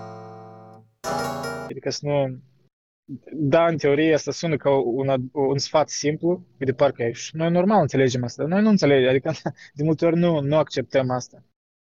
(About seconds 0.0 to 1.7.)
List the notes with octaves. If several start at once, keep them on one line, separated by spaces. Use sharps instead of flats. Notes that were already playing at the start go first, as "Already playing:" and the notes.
Already playing: A2 F3
E2 C#3 E3 G3 D5
A#4
C#5
A#4